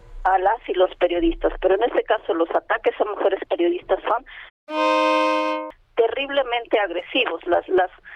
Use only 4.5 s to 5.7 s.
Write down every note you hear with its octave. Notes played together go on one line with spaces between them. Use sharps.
D#4 C5